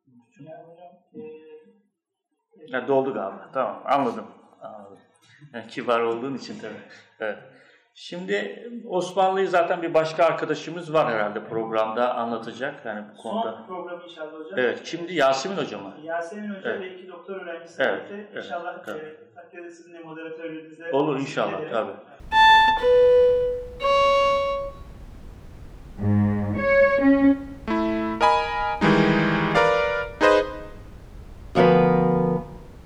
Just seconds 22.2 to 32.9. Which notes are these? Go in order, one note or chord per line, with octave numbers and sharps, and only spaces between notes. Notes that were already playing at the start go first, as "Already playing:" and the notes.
A5
B4
C#5
G#2
C#5
C#4
A3 E4
A#4 D#5 G#5 B5
D#3 E3 G3 G#3 D#4
A#4 B4 D5 F5
D#4 G#4 B4 C5 D#5
D2 F3 B3 A#4 B4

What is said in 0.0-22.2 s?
Yani hocam, e, ya doldu galiba. Tamam anladım. anladım. Yani kibar olduğun için tabii. Evet. Şimdi Osmanlı'yı zaten bir başka arkadaşımız var herhalde programda anlatacak yani bu konuda. Son program inşallah hocam. Evet. Şimdi Yasemin hocam mı? Yasemin Hoca Evet. ve iki doktor öğrencisi Evet, birlikte evet, inşallah tabii. e, sizin de moderatörlüğünüzde Olur inşallah tabii.